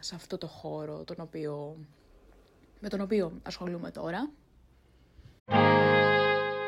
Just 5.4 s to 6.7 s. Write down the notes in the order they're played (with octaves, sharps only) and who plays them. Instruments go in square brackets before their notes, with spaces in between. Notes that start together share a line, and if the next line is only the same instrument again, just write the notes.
[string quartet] G#2 D#3 A#3 G#4 C5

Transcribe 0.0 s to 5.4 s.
σε αυτό το χώρο τον οποίο, με τον οποίο ασχολούμαι τώρα.